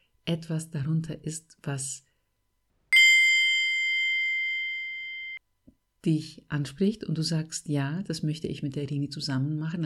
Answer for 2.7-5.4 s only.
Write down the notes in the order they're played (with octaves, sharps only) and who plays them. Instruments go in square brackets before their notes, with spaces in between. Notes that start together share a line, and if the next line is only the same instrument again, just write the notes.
[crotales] C7 G7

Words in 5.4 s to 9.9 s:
dich anspricht und du sagst, ja, das möchte ich mit der Rini zusammen machen.